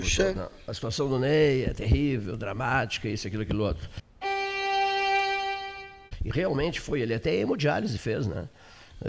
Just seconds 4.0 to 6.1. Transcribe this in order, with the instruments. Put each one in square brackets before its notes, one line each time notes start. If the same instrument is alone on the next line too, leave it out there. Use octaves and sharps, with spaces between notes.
[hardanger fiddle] G4 G5